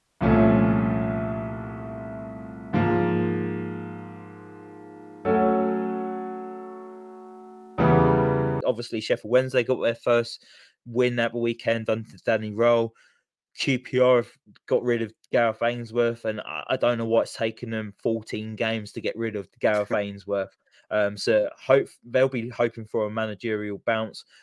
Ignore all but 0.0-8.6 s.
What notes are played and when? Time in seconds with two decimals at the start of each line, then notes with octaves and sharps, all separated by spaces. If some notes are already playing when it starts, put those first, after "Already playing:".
0.21 C2 A#2 F3 A3 C#4
2.73 G#2 F3 A#3
5.25 F#3 A3 C#4 F#4 A4
7.78 E2 C#3 E3 G3 B3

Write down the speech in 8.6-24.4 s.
obviously Sheffield Wednesday got their first win that weekend under Danny Röhl. QPR have got rid of Gareth Ainsworth, and I, I don't know why it's taken them 14 games to get rid of Gareth Ainsworth. Um, so hope they'll be hoping for a managerial bounce.